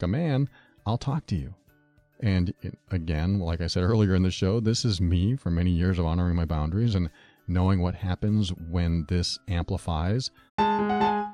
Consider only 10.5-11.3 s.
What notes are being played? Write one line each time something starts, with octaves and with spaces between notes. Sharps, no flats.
G#3 A5
G#3
F#5
G#3 G#5 A5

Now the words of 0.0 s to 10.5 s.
a man, I'll talk to you. And again, like I said earlier in the show, this is me for many years of honoring my boundaries and knowing what happens when this amplifies